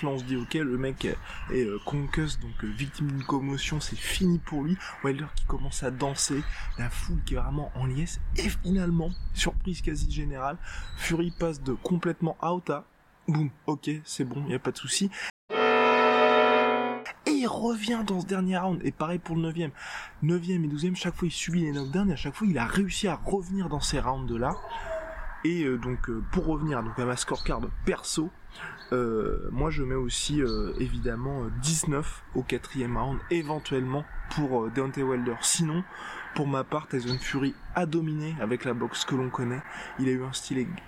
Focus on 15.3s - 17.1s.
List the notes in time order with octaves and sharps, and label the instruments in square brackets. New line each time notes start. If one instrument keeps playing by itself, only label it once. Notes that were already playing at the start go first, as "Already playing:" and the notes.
[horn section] C3 B3 C#4 [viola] A4 D#5